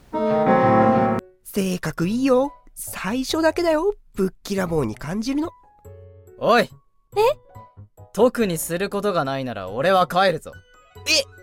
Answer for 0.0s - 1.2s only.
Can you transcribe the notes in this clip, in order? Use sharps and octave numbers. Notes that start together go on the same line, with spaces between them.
A3 D#4
D#3
F#3 C4
A2
A#3
F#3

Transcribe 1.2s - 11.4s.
性格いいよ。最初だけだよ。ぶっきらぼうに感じるの。おいえ？特にすることがないなら俺は帰るぞ。